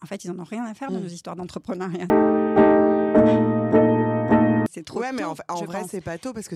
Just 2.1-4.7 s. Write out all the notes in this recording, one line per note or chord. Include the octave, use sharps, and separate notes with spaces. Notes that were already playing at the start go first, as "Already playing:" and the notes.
Already playing: A3 D#4 G4
A3 D#4 G4
A#2 A3 D#4 A4 D#5
A#2 A3 D#4 A4 D#5
A#2 A3 D#4 A4 D#5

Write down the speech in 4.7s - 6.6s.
C'est trop ouais, mais tôt, en, fa- en je vrai c'est pas tôt parce que